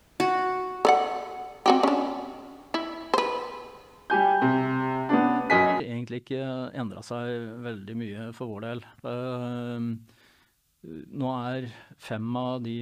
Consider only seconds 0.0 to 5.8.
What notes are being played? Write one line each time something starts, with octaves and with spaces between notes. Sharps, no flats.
F#4
A4 D5 F#5
C4 F#4 G4
C#4 D4
E4
B4 C5
G3 G4 G#5 G6
C3
B3 C#4 D4
F#2 D#5 G#5 B6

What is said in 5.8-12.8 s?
egentlig ikke endra seg veldig mye for vår del. Uh, nå er fem av de